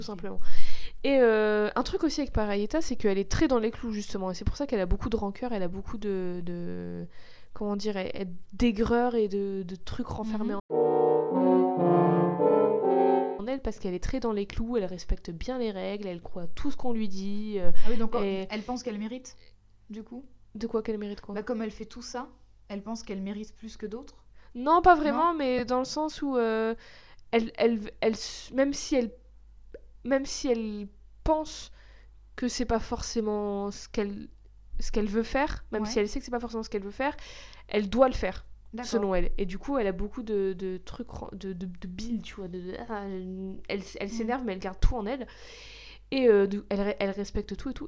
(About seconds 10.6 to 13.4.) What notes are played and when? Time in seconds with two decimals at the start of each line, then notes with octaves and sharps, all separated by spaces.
10.71 D#3 B3 F#4 A4 A#4 D5
11.31 F#3 C4
11.77 A2 D3 D#3 F3
12.39 C#3 G#3 D4 A4 B4
12.82 F#3 C4 G4 A4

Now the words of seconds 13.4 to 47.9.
en elle, parce qu'elle est très dans les clous, elle respecte bien les règles, elle croit tout ce qu'on lui dit. euh, Ah oui, donc Et- elle pense qu'elle mérite, du coup? de quoi qu'elle mérite quoi? Bah, comme elle fait tout ça, elle pense qu'elle mérite plus que d'autres? Non, pas vraiment, mais dans le sens où euh, elle, elle, elle, même si elle, même si elle pense que c'est pas forcément ce qu'elle, ce qu'elle veut faire, même Ouais. si elle sait que c'est pas forcément ce qu'elle veut faire, elle doit le faire. Selon elle. Et du coup, elle a beaucoup de, de trucs, de, de, de bile, tu vois. Ah, elle elle s'énerve, mais elle garde tout en elle. Et euh, elle, elle respecte tout et tout.